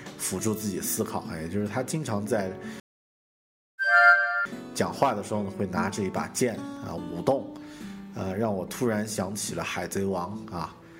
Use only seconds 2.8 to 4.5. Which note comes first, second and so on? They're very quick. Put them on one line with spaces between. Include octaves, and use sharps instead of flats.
G6 D5 F5 F6